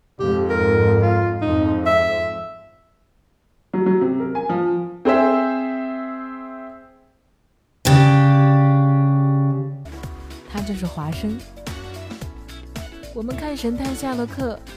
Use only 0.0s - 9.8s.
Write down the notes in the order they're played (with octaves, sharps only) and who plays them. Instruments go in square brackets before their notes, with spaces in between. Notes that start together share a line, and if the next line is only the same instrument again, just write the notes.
[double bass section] F2 G#2 [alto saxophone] G4
[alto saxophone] A#4
F4
[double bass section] F2 G#2 [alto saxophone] D#4
[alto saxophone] E5
[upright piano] F#3
F#3
C3
A#4
G#5
F3
C4 G#4 C5 E5
[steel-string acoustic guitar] C#3 D4 G4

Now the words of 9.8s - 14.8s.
他就是华生。我们看神探夏洛克，